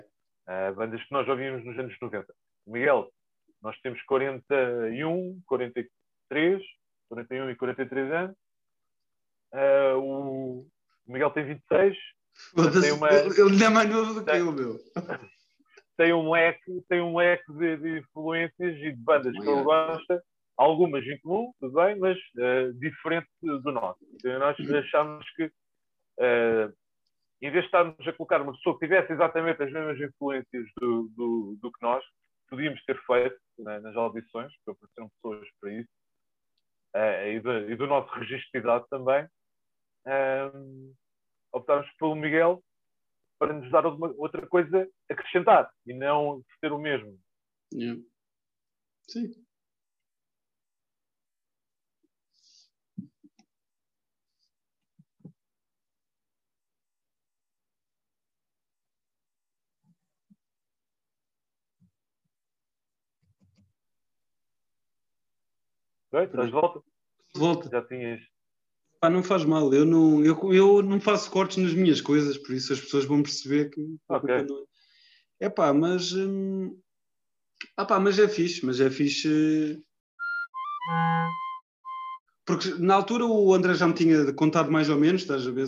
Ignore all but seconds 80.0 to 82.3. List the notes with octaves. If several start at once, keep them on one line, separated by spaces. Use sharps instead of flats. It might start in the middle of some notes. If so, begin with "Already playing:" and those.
F6
C6
D6
B5
E3 C6
C6